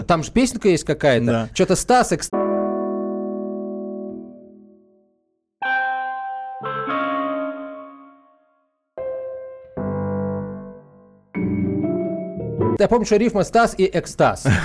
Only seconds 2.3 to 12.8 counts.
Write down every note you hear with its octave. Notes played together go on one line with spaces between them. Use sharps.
G#3 B3 E4 F#4 D5
C5 G5
C#2 A4 C5
C#4 D4 F4 C#5 D#5
C5
G1
B1 G2 G#3 C#7
D3 G3 D#4
F#3 E4 F4 E5
D#5
D#1 A#4
G#2 A#3 F4 A4 B5